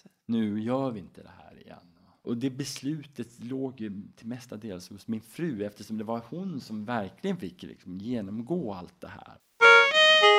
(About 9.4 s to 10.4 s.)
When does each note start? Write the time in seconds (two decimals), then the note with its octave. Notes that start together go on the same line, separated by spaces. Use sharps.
9.62 A#4 C#5
9.93 D#5
10.23 G#4